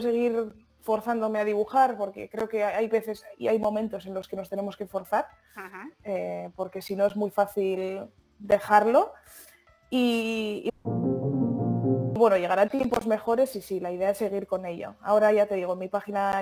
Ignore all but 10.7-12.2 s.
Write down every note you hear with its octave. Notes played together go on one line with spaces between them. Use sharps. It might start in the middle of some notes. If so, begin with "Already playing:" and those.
A#2 A#3
F3
C3 C4
C#3 C#4
C4
A#2 A#3
A#2 F3 A#3
C3 C4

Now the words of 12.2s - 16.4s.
bueno, llegarán tiempos mejores y sí, la idea es seguir con ello. Ahora ya te digo, en mi página